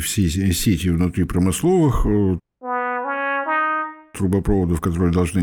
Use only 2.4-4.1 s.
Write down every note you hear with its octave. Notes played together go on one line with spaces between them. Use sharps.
B3
C#4
D#4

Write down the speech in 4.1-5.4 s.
трубопроводов, которые должны